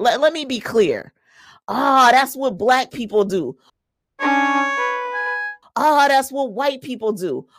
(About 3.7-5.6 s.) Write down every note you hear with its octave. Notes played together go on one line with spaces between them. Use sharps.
C#4 D4 C#5
B4
G#5